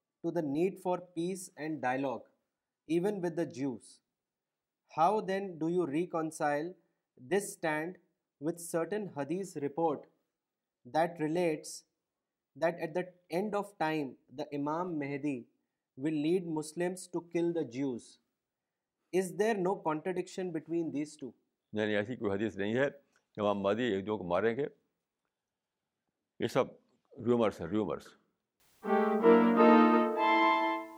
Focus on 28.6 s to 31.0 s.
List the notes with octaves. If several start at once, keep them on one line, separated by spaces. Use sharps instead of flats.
G#3 A3 G4
F#3 A#3 D4 E4 A#4
A#3 D#4 F4 A4 D#5
E4 A5 C6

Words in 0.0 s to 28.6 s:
to the need for peace and dialogue even with the Jews how then do you reconcile this stand with certain hadith report that relates that at the end of time the Imam Mahdi will lead Muslims to kill the Jews is there no contradiction between these two نہیں ایسی کوئی حدیث نہیں ہے امام مہدی ایک دو کو ماریں گے۔ یہ سب ریومرس ہیں ریومرس